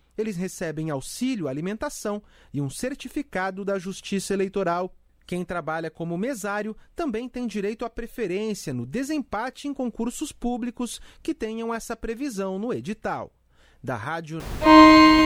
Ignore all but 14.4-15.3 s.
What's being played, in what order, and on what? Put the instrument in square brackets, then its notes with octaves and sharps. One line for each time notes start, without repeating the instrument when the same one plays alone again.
[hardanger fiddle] D#4 C6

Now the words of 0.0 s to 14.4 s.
eles recebem auxílio alimentação e um certificado da Justiça Eleitoral. Quem trabalha como mesário também tem direito à preferência no desempate em concursos públicos que tenham essa previsão no edital. Da Rádio